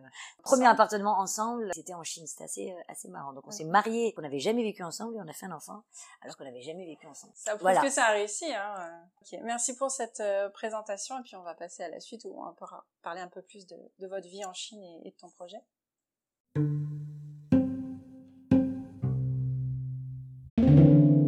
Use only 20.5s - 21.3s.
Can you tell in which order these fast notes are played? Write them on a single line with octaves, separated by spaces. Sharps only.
A#3 C4 D3 C#4 E3